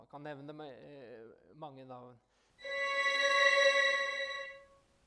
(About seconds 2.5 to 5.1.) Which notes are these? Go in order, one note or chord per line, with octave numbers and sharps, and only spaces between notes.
C#5 B6